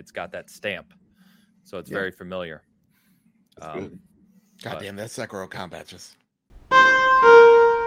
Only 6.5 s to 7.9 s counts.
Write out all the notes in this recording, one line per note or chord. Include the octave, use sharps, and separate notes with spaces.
C5
A#4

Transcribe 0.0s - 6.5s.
It's got that stamp, so it's Yeah. very familiar. That's Um, good. God damn, that Sekiro combat just